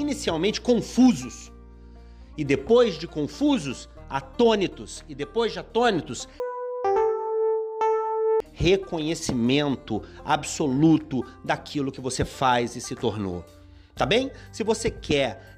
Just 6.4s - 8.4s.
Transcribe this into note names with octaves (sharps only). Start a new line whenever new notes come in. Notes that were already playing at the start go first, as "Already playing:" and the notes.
Already playing: B4
G4
A4
A4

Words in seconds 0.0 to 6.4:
inicialmente confusos. E depois de confusos, atônitos e depois de atônitos,